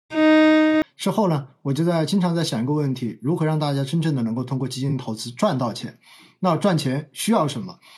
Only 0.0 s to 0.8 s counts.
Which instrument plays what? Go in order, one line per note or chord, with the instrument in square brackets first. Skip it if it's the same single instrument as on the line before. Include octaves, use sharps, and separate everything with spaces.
[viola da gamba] D#4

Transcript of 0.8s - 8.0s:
之后呢，我就在经常在想一个问题：如何让大家真正的能够通过基金投资赚到钱？那赚钱需要什么？